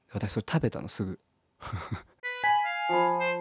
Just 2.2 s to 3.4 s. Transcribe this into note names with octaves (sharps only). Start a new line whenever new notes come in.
B4
G#5 B5
F5
F3 B5
C5